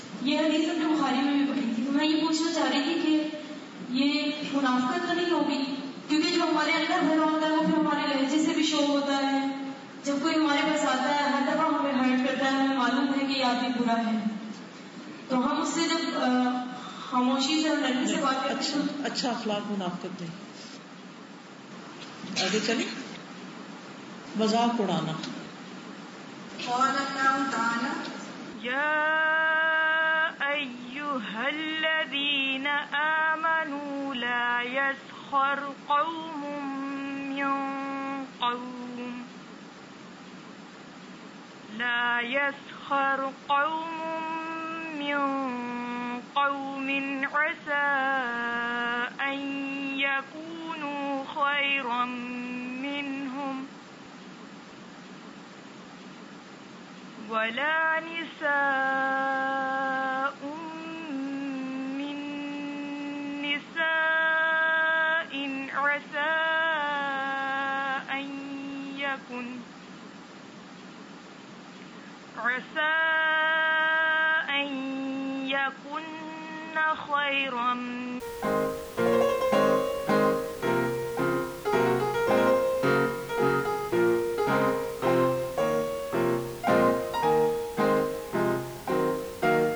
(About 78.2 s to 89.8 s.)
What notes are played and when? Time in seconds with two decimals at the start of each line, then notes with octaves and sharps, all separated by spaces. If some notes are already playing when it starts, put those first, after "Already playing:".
Already playing: A#4
78.42 D#3 G#3 C4
78.97 A#2 F3 A#3 C5
79.06 C#5
79.13 C5
79.21 C#5
79.29 C5
79.41 C5
79.52 D#3 G#3 C4 C#5
80.07 D#3 G#3 C4
80.62 C3 F3 A#3 A#4
81.17 C#3 F3 C4
81.65 G#4
81.73 C3 F#3 A#3 A#4
81.86 F#4
82.00 G#4
82.14 A#4
82.27 A#2 G#3 C4 C5
82.37 A#4
82.47 C5
82.83 C#3 F#3 A#3
83.29 A#4
83.37 C#3 F#3 A#3 G#4
83.65 G#4
83.92 A#2 F3 A#3 A#4
84.38 G#4
84.47 C#3 G#3 C4 A#4
85.02 C3 F3 C4 C5
85.58 D#3 A#3 C#5
86.12 C3 F3 A#3
86.63 F5
86.67 A#2 F3 G#3 C4 D#5
87.14 A#5
87.22 D#3 A#3 G#5
87.77 D#3 G#3 C4
88.33 C3 F3 G#3
88.87 D#3 F#3 C4
89.42 D#3 F#3 A#3 F5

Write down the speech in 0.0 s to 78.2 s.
یہ حدیث ہم نے بخاری میں بھی پڑھی تھی۔ تو میں یہ پوچھنا چاہ رہی تھی کہ یہ منافقت تو نہیں ہوگی؟ کیونکہ جو ہمارے اندر بھرا ہوتا ہے وہ پھر ہمارے لہجے سے بھی شو ہوتا ہے۔ جب کوئی ہمارے پاس آتا ہے، ہر دفعہ ہمیں ہرٹ کرتا ہے، ہمیں معلوم ہے کہ یہ آدمی برا ہے۔ تو ہم اس سے جب خاموشی سے لڑکی سے بات کرتے اچھا،, اچھا اخلاق منافقت نہیں۔ آگے چلے مذاق اڑانا۔ أيها الذين آمنوا لا يسخر قوم من قوم لا يسخر قوم من قوم عسى أن يكون كانوا خيرا منهم ولا نساء من نساء عسى أن يكن عسى أن يكن خيرا